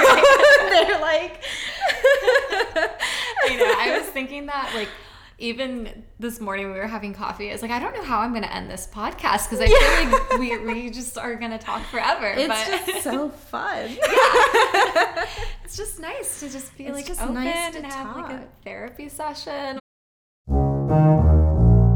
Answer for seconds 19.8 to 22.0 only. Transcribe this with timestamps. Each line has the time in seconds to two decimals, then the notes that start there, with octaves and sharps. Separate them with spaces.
20.51 C#2
20.90 D#3
21.21 D#2
21.59 A#1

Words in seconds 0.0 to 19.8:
they're like, I know. I was thinking that like even this morning we were having coffee. It's like I don't know how I'm going to end this podcast because I feel like we we just are going to talk forever. it's but just so fun. yeah. it's just nice to just be It's like just open nice to and have like a therapy session.